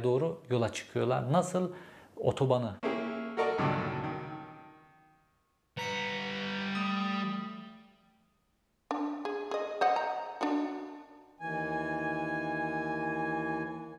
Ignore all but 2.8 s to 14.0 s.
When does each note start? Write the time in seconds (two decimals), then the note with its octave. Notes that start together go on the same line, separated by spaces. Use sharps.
2.83 A#3 C#4 E4 G4 G#4
3.37 F#4 A4 A#4 D5 D#5 C#6
3.58 C#2 G2 A#2 D3 D#3 F#3
4.04 D#3
5.77 G3 B4 A#5 B6 C#7
6.75 A3 D#6
8.91 D4
9.25 G#4
9.51 G#4 D#5
9.81 C5 D#5 F#5
9.96 A#5
10.41 D4 D#4 F#4
11.40 D#2 E3 G#5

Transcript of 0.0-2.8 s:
doğru yola çıkıyorlar. Nasıl? Otobanı